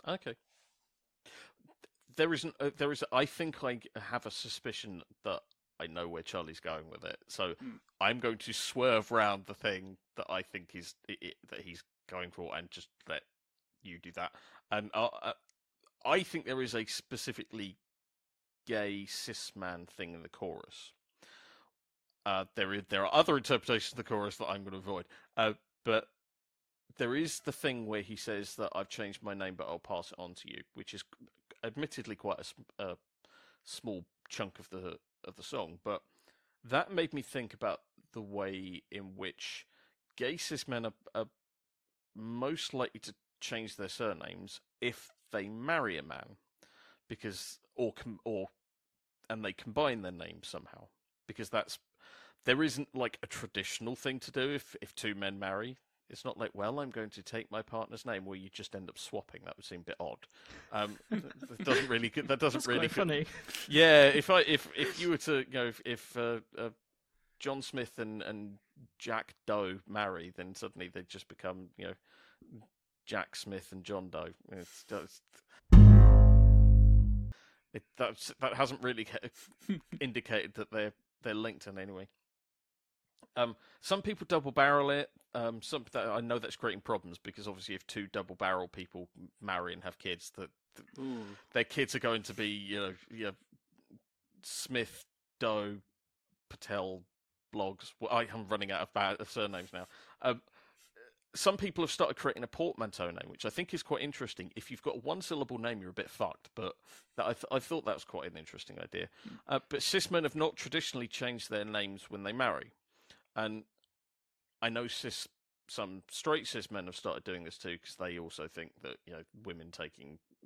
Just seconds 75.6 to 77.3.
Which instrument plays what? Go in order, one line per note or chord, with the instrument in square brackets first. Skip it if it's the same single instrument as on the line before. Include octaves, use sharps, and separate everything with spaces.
[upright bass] G#1 G#3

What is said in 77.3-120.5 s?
it, that hasn't really indicated that they're they're linked in any way. Um, some people double barrel it. Um, some that I know that's creating problems because obviously if two double barrel people marry and have kids, that that Ooh. their kids are going to be you know, you know Smith, Doe, Patel, Blogs. Well, I am running out of bad of surnames now. Um, some people have started creating a portmanteau name, which I think is quite interesting. If you've got a one syllable name, you're a bit fucked. But that, I, th- I thought that was quite an interesting idea. Uh, but cis men have not traditionally changed their names when they marry, and I know cis some straight cis men have started doing this too because they also think that you know women taking